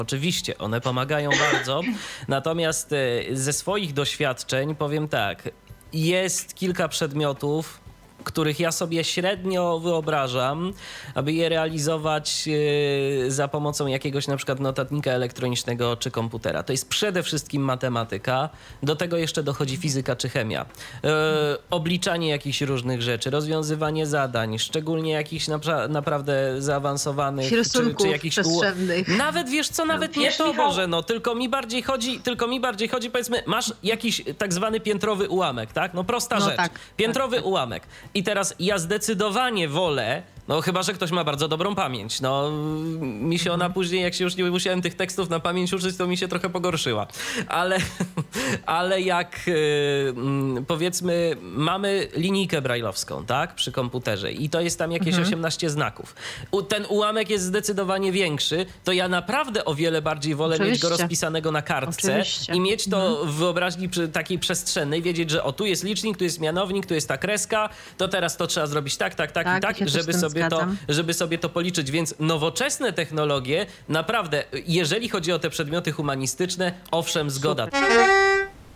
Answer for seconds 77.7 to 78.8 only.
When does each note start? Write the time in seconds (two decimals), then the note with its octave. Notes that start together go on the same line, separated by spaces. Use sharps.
77.74 C#4
77.82 G4
77.90 A#3
77.98 G4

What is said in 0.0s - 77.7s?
Oczywiście, one pomagają bardzo, natomiast e, ze swoich doświadczeń powiem tak, jest kilka przedmiotów, których ja sobie średnio wyobrażam, aby je realizować e, za pomocą jakiegoś na przykład notatnika elektronicznego czy komputera. To jest przede wszystkim matematyka, do tego jeszcze dochodzi fizyka czy chemia. E, obliczanie jakichś różnych rzeczy, rozwiązywanie zadań, szczególnie jakichś naprawdę zaawansowanych czy, czy jakichś przestrzennych. Nawet wiesz co, nawet nie to może, no tylko mi bardziej chodzi, tylko mi bardziej chodzi, powiedzmy, masz jakiś tak zwany piętrowy ułamek, tak? No prosta no rzecz. Tak, piętrowy tak, tak. ułamek. I teraz ja zdecydowanie wolę no chyba, że ktoś ma bardzo dobrą pamięć. No mi się ona później, jak się już nie musiałem tych tekstów na pamięć uczyć, to mi się trochę pogorszyła. Ale, ale jak y, mm, powiedzmy mamy linijkę brajlowską, tak, przy komputerze i to jest tam jakieś mhm. 18 znaków. ten ułamek jest zdecydowanie większy, to ja naprawdę o wiele bardziej wolę Oczywiście. mieć go rozpisanego na kartce Oczywiście. i mieć to mhm. w wyobraźni takiej przestrzennej, wiedzieć, że o tu jest licznik, tu jest mianownik, tu jest ta kreska, to teraz to trzeba zrobić tak, tak, tak, tak i tak, żeby sobie to, żeby sobie to policzyć. Więc nowoczesne technologie, naprawdę, jeżeli chodzi o te przedmioty humanistyczne, owszem, zgoda, Super.